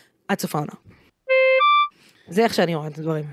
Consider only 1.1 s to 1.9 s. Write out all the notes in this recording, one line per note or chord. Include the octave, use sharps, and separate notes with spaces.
C5
D6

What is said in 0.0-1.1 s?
עד סוף העונה.